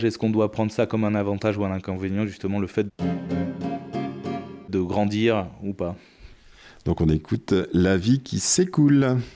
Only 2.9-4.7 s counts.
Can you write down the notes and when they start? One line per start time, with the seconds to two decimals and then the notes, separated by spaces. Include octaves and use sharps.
2.99 F2 C#3 G3 C4
3.29 F2 C#3 G3 C4
3.61 C#3 G3 A#3 F4
3.93 C#3 G3 A#3 F4
4.24 C#3 G3 A#3 F4